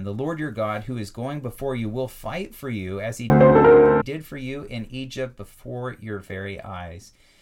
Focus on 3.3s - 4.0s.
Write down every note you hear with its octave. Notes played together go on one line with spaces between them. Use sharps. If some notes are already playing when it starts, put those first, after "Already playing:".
Already playing: D2 D3 A3 C4 C5
C5
A4
A#4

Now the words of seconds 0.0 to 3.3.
The Lord your God, who is going before you, will fight for you, as he